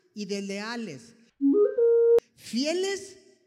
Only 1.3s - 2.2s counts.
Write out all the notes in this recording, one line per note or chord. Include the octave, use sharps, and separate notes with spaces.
C#4
G#4
C5
A#4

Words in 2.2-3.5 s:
fieles